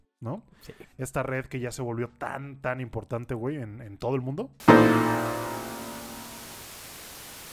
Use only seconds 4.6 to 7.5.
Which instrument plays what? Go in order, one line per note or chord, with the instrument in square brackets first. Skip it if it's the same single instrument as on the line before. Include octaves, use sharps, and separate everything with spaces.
[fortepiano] A1 A#2 D#4 E4 A4 C5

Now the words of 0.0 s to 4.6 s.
¿no? Sí. Esta red que ya se volvió tan, tan importante, güey, en, en todo el mundo,